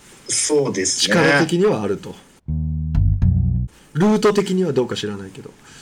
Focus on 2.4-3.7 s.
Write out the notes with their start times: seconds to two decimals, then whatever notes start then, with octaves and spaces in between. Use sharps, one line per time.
2.48 D#2
2.95 G1
3.22 B1 F2